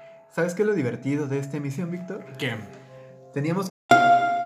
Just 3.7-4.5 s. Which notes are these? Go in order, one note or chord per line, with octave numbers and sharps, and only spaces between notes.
F5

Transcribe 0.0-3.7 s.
¿Sabes qué es lo divertido de esta emisión, Víctor? ¿Qué? Teníamos